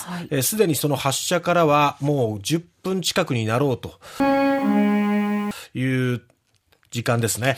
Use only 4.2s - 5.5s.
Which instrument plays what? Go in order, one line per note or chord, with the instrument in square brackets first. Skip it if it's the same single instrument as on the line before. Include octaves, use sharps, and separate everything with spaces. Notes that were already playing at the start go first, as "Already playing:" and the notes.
Already playing: [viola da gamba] C#4
G#3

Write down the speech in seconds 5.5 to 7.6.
いう時間ですね。